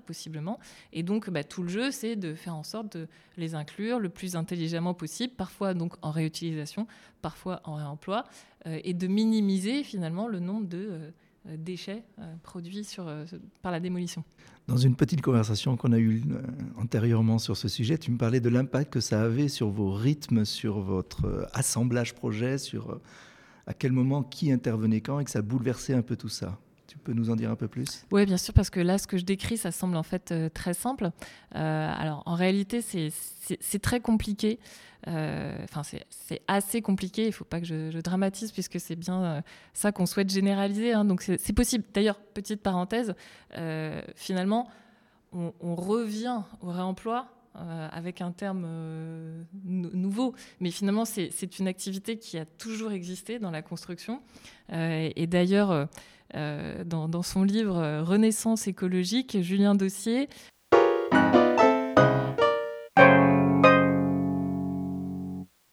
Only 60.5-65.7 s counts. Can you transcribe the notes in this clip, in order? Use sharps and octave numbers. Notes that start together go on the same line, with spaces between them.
F4 G4 G#4 A#4 B4 C#5
F2 G#2 F#6
B3 D#4 F4 B4 D5 D#5
C4 A4 E5 A5
C2 C#3 C5 D#5 D#6 F#6
A#4 D5
F#2 C#3 A3 C5 C#5 G5
C5 D#5 D#6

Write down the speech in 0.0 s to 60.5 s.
possiblement. Et donc, bah, tout le jeu, c'est de faire en sorte de les inclure le plus intelligemment possible, parfois donc en réutilisation, parfois en réemploi, et de minimiser finalement le nombre de euh, déchets euh, produits euh, par la démolition. Dans une petite conversation qu'on a eue antérieurement sur ce sujet, tu me parlais de l'impact que ça avait sur vos rythmes, sur votre assemblage projet, sur à quel moment qui intervenait quand et que ça bouleversait un peu tout ça. Tu peux nous en dire un peu plus? Oui, bien sûr, parce que là, ce que je décris, ça semble en fait très simple. alors, en réalité, c'est très compliqué. Euh, enfin, c'est assez compliqué. Il ne faut pas que je, dramatise puisque c'est bien euh, ça qu'on souhaite généraliser. Hein. donc c'est possible. D'ailleurs, petite parenthèse, euh, finalement, on, revient au réemploi avec un terme nouveau. Mais finalement, c'est une activité qui a toujours existé dans la construction. et d'ailleurs, dans, son livre Renaissance écologique, Julien Dossier